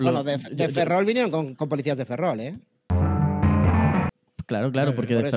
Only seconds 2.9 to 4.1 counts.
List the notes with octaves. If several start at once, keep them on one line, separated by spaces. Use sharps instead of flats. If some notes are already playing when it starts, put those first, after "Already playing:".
Already playing: F2 G3
D3
D3
F2 G#3
F2 A#3
A3
D3
F#3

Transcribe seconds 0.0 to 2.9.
Bueno, de, de yo- yo- Ferrol vinieron con, con policías de Ferrol, ¿eh?